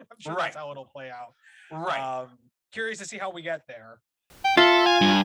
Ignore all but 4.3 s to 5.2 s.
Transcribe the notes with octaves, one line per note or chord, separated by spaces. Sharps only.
G5
F4 A4 E5
F5 G#5
G2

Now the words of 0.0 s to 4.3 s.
I'm sure right. that's how it'll play out. Right. Um, curious to see how we get there.